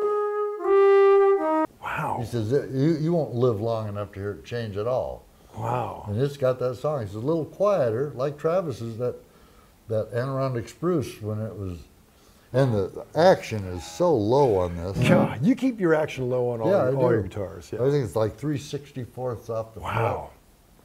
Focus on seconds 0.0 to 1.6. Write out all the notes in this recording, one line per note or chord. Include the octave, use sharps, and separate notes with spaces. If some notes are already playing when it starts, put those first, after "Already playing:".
Already playing: G#4
F4
G4
D#4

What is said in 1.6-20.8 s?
Wow. He says, "You you won't live long enough to hear it change at all." Wow. And it's got that song. It's a little quieter, like Travis's that that Adirondack spruce when it was, and the action is so low on this. Yeah, you keep your action low on all, Yeah, your, all your guitars. I think it's like 364ths off the Wow.